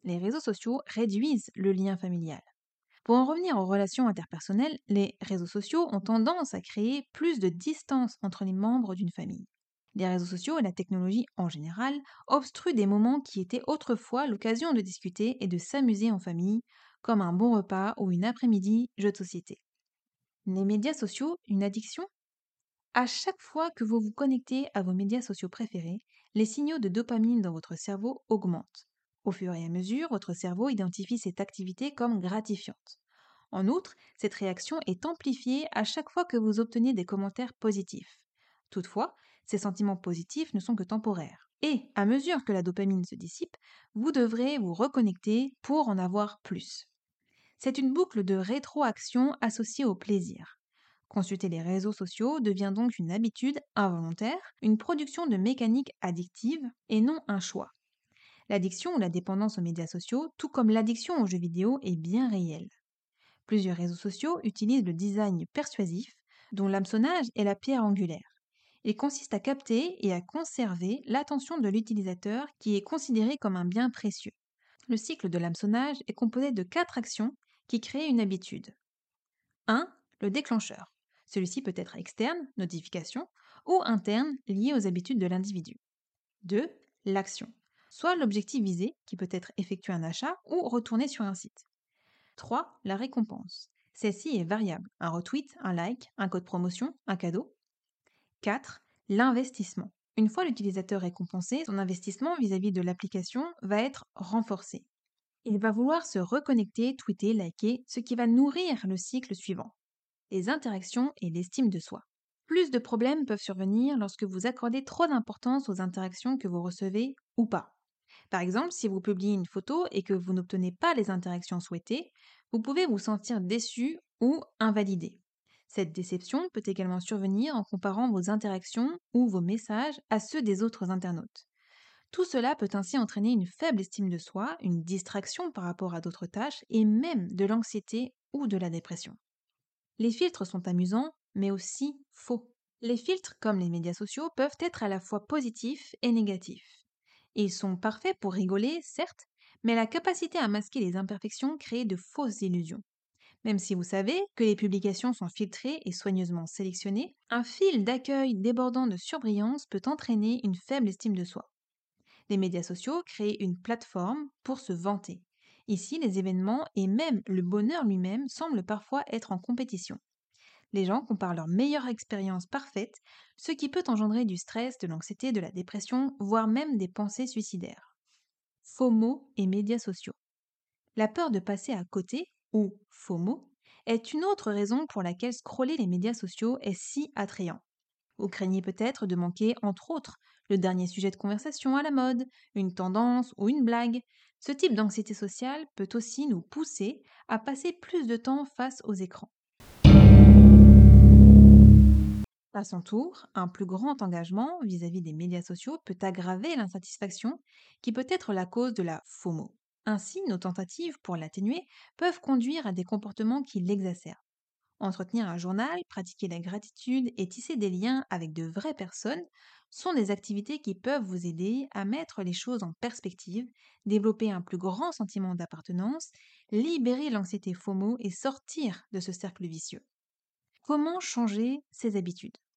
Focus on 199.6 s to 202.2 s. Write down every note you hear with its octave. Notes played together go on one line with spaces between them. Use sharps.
C#2 G#2 G3